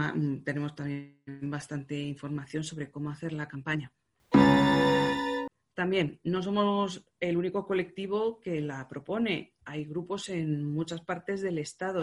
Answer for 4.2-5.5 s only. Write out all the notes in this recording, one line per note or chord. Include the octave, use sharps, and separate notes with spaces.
G1 C#2 C#4 B4 A#5 A6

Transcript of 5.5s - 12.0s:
También, no somos el único colectivo que la propone. Hay grupos en muchas partes del Estado.